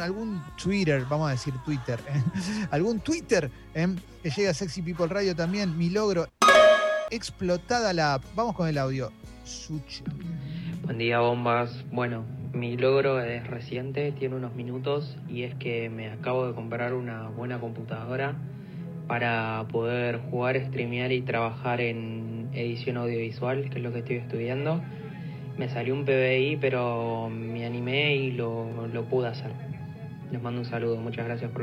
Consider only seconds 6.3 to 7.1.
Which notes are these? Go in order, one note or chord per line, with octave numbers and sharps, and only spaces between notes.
D#6
C#5
D#5